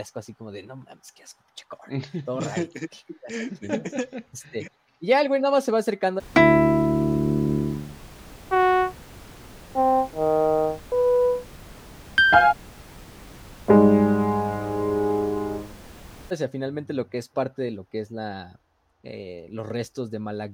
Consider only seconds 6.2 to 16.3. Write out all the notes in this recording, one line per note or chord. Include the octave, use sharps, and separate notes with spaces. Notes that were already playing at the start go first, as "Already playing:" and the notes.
D2 E4
F#4
C4
D#3
B4
G6
F5 G#5 F6
G#2 G3 G#3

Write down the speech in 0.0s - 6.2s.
asco, así como de, no mames, qué asco, pinche todo raro. este, y ya el güey nada más se va acercando